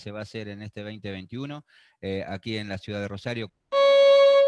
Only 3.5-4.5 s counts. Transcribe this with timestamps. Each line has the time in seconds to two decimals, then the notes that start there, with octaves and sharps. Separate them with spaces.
3.73 C#5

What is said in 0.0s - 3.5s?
se va a hacer en este 2021, eh, aquí en la ciudad de Rosario,